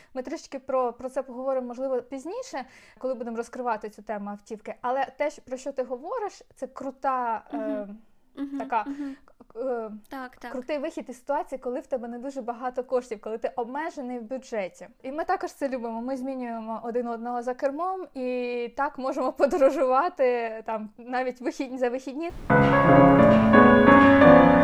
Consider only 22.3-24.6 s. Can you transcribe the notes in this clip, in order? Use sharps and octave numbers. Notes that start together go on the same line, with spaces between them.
C#2 B4
C#5
C#3 F3
C#5
A2 D5
G#3 B3 C#5
F#2 C#5
F3 B3 D5